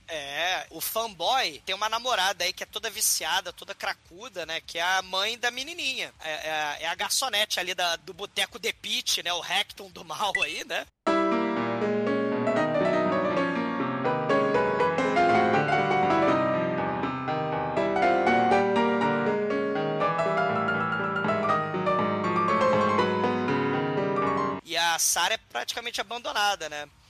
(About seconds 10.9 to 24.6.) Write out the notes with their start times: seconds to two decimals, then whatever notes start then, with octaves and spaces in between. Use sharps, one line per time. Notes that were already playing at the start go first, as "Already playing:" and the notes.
11.07 G3 E4 E5
11.32 A#3
11.56 A#2
11.81 G#3
12.07 C#4
12.32 B2
12.47 E5
12.56 D#3 D#4 D#5
12.74 D4 D5
12.81 F#3 E5
12.93 D#4 D#5
13.06 G2
13.12 C#5
13.25 D5
13.30 F3
13.37 C#4 C#5
13.55 A#3
13.80 C3
14.04 D#3 B4
14.29 G#3 C#4 C#5
14.54 F#2 B4
14.79 E3 B4
14.98 C4 C5
15.05 G#3
15.16 F4 F5
15.29 A2 F5
15.35 F#4 F#5
15.53 D3 G4 G5
15.68 F5
15.72 F#4 F#5
15.78 G3
15.90 F#4 F#5
16.03 G2
16.10 E4 E5
16.22 D5
16.28 C3 D#4 D#5
16.54 F3
16.78 E2
17.03 C3
17.28 D#3
17.52 E2
17.77 G3 E4 E5
17.96 F#5
18.02 C4 F4 F5
18.27 A#2 F#4 F#5
18.51 G3 G4 G5
18.76 A#3 A#4 A#5
19.01 D3 A#4 A#5
19.26 G#3
19.50 C#4
19.75 D#3
20.00 E3 D5 D6
20.18 E5 E6
20.26 G3
20.37 F5 F6
20.49 A2
20.56 E6
20.68 F6
20.74 E3
20.80 E6
20.92 F6
20.99 G3 E6
21.16 F6
21.24 G#2 E5 E6
21.43 D6
21.49 D#3 D#5 D#6
21.74 F#3
21.86 D5 D6
21.99 G#2
22.24 F3 C#6
22.36 D6
22.48 A3 C#5 C#6
22.61 C5 C6
22.73 G#2
22.81 C#6
22.89 C6
22.98 F#3 B4 B5
23.23 B3
23.48 C#3
23.73 D#3
23.97 G3
24.16 D6
24.22 F#2 C#6
24.37 C6